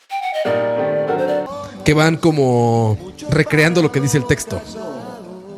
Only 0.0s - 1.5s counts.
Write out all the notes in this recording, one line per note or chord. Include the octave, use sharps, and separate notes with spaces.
G5
F#5
D#5
A#2 G3 A#3 D#4 D5
D#3 A3 C4 G4
D3 F#3 C4 F#4 A4 A#4
C5
D5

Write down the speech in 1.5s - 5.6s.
que van como recreando lo que dice el texto.